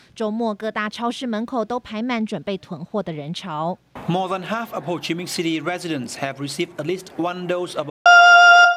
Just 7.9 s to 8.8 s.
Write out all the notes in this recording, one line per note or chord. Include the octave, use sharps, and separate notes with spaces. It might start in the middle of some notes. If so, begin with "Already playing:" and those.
F5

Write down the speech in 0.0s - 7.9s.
周末各大超市门口都排满准备囤货的人潮。More than half of Ho Chi Minh City residents have received at least one dose of